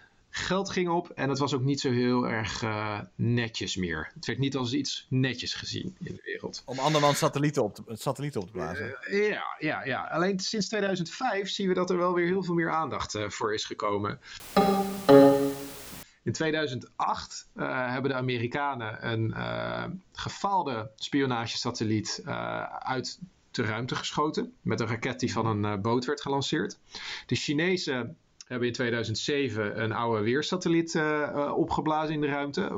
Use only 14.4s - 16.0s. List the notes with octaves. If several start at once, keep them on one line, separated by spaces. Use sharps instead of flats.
G3
C#3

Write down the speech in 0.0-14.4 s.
geld ging op en het was ook niet zo heel erg eh, netjes meer. Het werd niet als iets netjes gezien in de wereld. Om andermans satellieten op te, satellieten op te blazen. Ja, ja, ja. Alleen sinds 2005 zien we dat er wel weer heel veel meer aandacht eh, voor is gekomen.